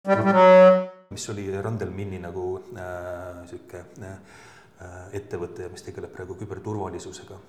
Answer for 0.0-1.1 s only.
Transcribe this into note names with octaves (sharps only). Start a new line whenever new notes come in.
G3
A2
G3
F#3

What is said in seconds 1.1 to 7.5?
mis oli Randelminni nagu äh, sihuke äh, ettevõte, mis tegeleb praegu küberturvalisusega,